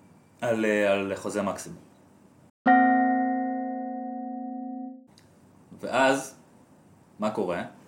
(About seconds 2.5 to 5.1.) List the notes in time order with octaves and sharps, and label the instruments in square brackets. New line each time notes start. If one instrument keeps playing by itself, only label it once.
[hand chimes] A#3 C4 C5 F#5 A#6